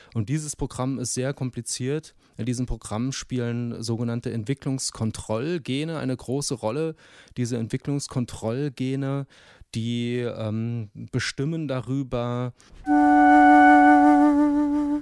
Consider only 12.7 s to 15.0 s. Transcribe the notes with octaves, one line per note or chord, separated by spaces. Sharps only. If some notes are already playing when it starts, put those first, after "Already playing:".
D4 F#5